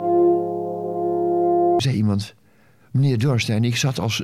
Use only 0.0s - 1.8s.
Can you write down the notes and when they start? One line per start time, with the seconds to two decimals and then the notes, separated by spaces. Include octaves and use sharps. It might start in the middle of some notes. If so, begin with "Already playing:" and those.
Already playing: G#2 F3 F4
0.84 F4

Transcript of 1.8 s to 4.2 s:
zei iemand... Meneer Dorstein, ik zat als